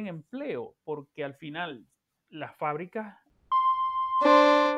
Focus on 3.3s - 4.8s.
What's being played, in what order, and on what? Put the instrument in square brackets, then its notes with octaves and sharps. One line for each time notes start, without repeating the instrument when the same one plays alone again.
[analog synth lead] C6
[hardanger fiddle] D4 C5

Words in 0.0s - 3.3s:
en empleo, porque al final las fábricas